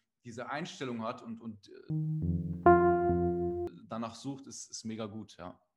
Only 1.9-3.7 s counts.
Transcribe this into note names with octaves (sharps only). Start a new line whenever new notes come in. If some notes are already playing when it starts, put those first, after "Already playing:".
Already playing: D#3
F2
F2 F4
F2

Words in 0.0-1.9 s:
diese Einstellung hat und, und äh,